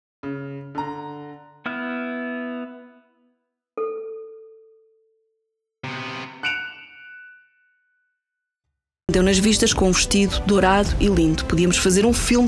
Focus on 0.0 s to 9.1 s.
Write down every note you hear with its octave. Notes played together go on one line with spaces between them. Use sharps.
C#3
D3 A#5
B3 E4 F6
A4
C3 B3
F#6 C#7 D7 E7 F7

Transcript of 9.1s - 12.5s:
deu nas vistas com um vestido dourado e lindo. Podíamos fazer um filme